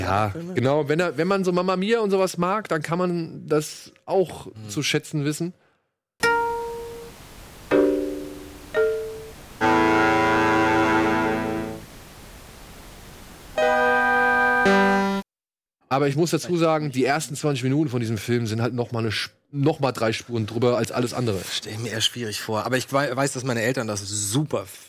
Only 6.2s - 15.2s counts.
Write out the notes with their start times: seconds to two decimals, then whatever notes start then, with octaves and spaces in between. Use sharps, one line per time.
6.23 A#4
7.71 D4 F#4 G4 A#4 C5 D5
8.74 A4 D#5
9.61 E2 A2
13.58 B3 B4 D#5 G5
14.65 G3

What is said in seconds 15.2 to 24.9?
Aber ich muss dazu sagen, die ersten 20 Minuten von diesem Film sind halt noch mal, eine, noch mal drei Spuren drüber als alles andere. Stell ich mir eher schwierig vor. Aber ich wei- weiß, dass meine Eltern das super